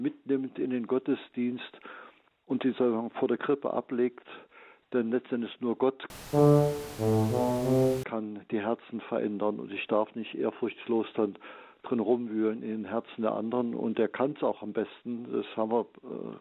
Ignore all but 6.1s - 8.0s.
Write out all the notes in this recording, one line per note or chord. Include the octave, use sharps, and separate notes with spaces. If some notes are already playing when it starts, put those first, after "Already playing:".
D3
A2
B2
C3